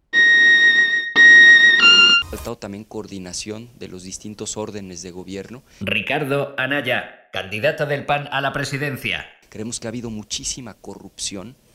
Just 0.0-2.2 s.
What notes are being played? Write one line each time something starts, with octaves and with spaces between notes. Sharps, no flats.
A#6
A#6
F6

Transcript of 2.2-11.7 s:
Ha faltado también coordinación de los distintos órdenes de gobierno. Ricardo Anaya, candidato del PAN a la presidencia. Creemos que ha habido muchísima corrupción.